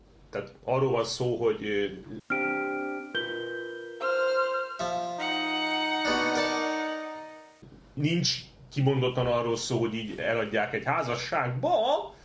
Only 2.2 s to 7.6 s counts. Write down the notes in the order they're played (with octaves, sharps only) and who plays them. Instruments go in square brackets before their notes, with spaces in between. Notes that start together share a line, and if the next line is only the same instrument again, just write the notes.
[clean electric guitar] C4 D4 G4 [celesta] F6 D7
[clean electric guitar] F4 A#4 B4 [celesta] G6 G7
[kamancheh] C5 F6
[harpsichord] F3 E5
[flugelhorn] D#4 [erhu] F#5
[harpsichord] B2 B3 D4
A#4 D5 A5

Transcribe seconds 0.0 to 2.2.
tehát arról van szó, hogy